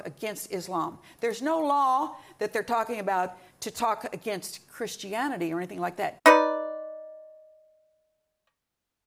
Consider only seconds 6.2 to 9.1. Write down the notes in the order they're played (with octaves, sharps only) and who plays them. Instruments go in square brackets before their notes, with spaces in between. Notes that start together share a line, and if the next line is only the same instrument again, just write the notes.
[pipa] D#4 B4 D5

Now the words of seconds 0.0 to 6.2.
against Islam. There's no law that they're talking about to talk against Christianity or anything like that,